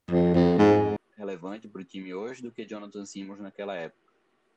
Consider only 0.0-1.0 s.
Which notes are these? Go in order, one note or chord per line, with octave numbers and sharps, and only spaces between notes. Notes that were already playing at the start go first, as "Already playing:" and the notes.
F2
F2
G#2